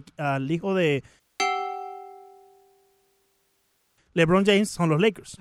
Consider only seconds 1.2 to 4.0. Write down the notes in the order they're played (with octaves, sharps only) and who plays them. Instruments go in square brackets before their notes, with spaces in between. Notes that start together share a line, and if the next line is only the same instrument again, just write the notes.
[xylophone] G4 F#5 G5 E6 C7 G7